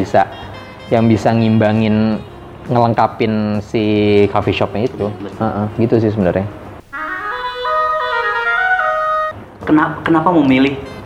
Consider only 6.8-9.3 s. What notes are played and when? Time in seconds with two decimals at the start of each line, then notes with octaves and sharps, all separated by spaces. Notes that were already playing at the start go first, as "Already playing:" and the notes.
6.93 C#4
6.98 D#4
7.08 F#4
7.20 G#4
7.32 B4
7.43 B4
7.65 D#5
7.88 D#5
8.01 B4
8.12 A#4
8.23 G#4
8.34 A#4
8.46 F5
8.57 F#5
8.69 F#5
8.80 D#5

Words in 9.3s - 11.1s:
Kenapa kenapa memilih